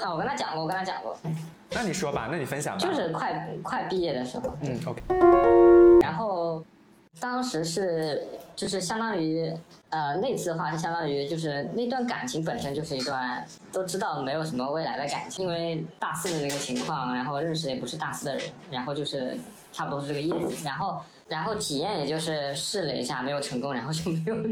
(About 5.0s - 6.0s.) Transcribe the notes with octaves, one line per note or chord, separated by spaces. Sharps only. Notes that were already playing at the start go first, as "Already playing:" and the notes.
F#4
F4
C#5
A#4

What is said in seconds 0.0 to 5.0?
啊，我跟他讲过，我跟他讲过，那你说吧，那你分享吧。就是快快毕业的时候，嗯，OK。